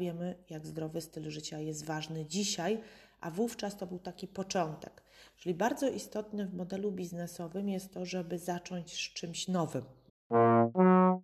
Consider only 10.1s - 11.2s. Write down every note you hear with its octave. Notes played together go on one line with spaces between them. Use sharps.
A#2
F#3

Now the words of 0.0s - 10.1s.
Wiemy, jak zdrowy styl życia jest ważny dzisiaj, a wówczas to był taki początek. Czyli bardzo istotne w modelu biznesowym jest to, żeby zacząć z czymś nowym,